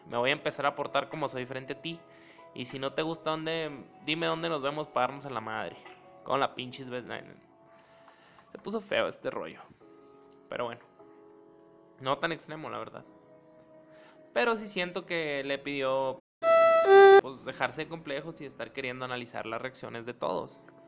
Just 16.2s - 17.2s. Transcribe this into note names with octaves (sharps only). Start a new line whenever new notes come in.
E5
G4